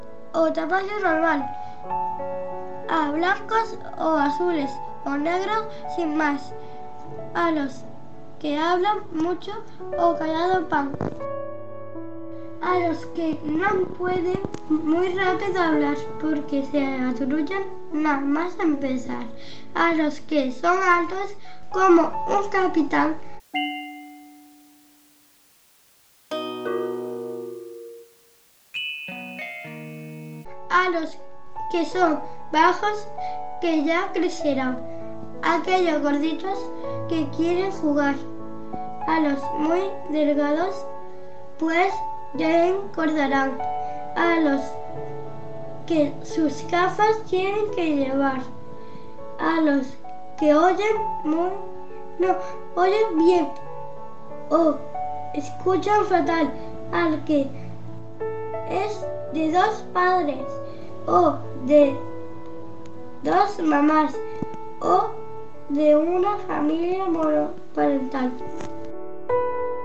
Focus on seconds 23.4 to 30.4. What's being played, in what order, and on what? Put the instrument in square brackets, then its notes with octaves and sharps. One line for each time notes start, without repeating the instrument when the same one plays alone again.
[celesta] D4 F#5 C7 F7 F#7
[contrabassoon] B2 [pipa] D#4
[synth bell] F4 F#4 A#4
[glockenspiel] D#7 E7 F#7
[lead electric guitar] F#3 B3
[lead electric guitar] D#5 F5 [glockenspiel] C#7
[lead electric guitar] D#3 A#3